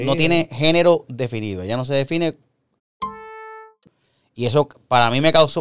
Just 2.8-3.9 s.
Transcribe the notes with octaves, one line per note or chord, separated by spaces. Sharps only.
A4 C6